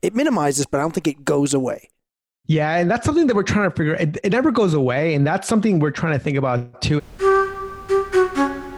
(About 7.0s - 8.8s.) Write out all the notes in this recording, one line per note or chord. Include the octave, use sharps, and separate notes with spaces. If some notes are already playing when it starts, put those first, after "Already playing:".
G4
G4
F#4
C#4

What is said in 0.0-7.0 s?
It minimizes, but I don't think it goes away. Yeah, and that's something that we're trying to figure. It, it never goes away, and that's something we're trying to think about too.